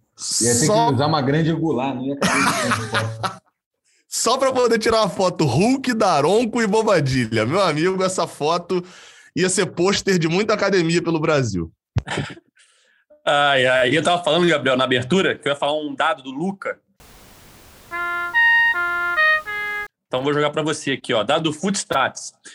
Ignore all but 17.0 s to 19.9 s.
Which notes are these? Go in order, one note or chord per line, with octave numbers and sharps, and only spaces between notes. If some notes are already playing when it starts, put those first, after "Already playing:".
F4
A#5
F4
D#5
G#4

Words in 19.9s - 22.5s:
Então vou jogar para você aqui, ó. Dado do Footstats.